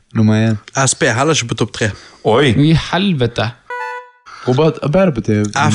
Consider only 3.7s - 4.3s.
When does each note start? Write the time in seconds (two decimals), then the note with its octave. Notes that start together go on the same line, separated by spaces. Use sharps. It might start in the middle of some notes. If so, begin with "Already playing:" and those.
Already playing: B4
3.80 A5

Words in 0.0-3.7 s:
nummer én. Sp er heller ikke på topp tre. Oi! I helvete.